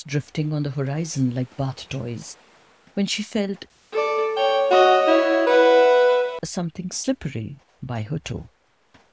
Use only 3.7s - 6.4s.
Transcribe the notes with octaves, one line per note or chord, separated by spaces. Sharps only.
A4 D5
C#5 G5
F#4 C#5 D#5
E4 C#5
B4 E5 F#5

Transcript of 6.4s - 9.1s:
something slippery by her toe.